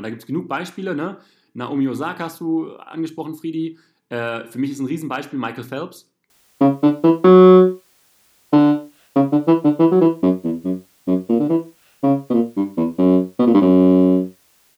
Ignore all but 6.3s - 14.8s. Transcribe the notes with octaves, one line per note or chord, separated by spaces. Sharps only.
C#3
D3
E3
F#3
D3
C#3
D3
E3
D3
E3
F#3
E3
F#2
E2
F#2
F#2
A#2
D3
E3
C#3
B2
A#2
G2
E2
F#2
B2
A#2
G2
F#2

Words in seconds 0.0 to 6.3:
Da gibt es genug Beispiele. Ne? Naomi Osaka hast du angesprochen, Friedi. Äh, für mich ist ein Riesenbeispiel Michael Phelps.